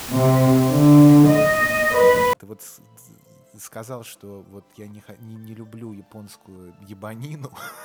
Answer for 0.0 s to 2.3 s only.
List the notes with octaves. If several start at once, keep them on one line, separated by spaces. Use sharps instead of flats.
C3
D3
D#5
B4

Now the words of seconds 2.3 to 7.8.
Ты вот сказал, что вот я не, не, не люблю японскую ебанину.